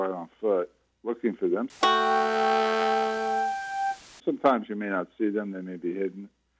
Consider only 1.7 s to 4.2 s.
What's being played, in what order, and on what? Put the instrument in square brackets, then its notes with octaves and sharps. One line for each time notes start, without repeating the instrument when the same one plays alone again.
[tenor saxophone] A3 [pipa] F#4 [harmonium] G5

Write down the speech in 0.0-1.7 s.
out on foot looking for them.